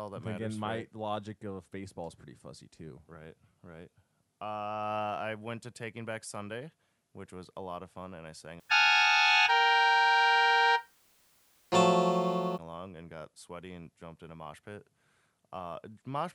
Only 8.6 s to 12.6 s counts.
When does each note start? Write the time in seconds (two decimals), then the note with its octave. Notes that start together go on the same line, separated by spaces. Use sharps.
8.70 F#5 G#5 A5 D#6 F6
9.48 A#4 G5
11.72 F3 F#3 A3 A5